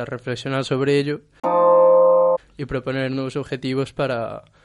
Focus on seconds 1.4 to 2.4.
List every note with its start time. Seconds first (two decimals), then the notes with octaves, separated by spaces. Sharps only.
1.43 F3 D#4 A5